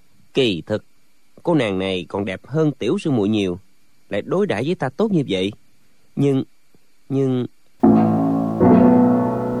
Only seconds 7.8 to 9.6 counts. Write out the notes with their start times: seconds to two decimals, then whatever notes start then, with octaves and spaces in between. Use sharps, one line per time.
7.83 A1 A2 E3
8.60 B1 B2 F#3 B3
8.71 A3
8.80 B3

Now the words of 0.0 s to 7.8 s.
Kỳ thực Cô nàng này còn đẹp hơn tiểu sư muội nhiều Lại đối đãi với ta tốt như vậy. Nhưng Nhưng